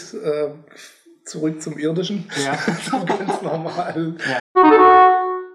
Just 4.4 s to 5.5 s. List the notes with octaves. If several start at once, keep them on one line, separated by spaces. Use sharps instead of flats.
F#4
D#4
A4
F#4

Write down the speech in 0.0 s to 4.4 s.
Äh, zurück zum Irdischen, ja. zum ganz normalen